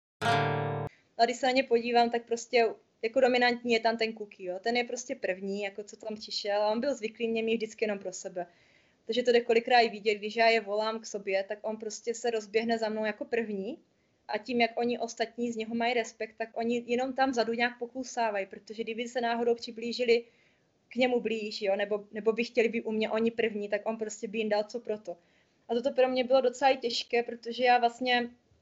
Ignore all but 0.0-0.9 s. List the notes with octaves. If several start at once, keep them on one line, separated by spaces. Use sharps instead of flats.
A2 D3 G3 A#3